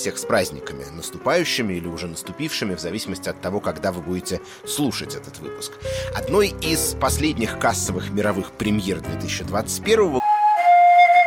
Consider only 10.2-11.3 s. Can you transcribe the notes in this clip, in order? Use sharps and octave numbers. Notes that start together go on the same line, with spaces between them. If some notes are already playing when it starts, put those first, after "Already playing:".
Already playing: G#5
F5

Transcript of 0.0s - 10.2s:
всех с праздниками, наступающими или уже наступившими, в зависимости от того, когда вы будете слушать этот выпуск. Одной из последних кассовых мировых премьер 2021